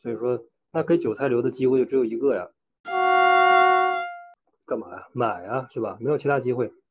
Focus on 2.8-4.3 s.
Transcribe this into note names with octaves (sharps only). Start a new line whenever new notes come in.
F#4 F5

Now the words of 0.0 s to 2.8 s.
所以说，那给韭菜留的机会就只有一个呀，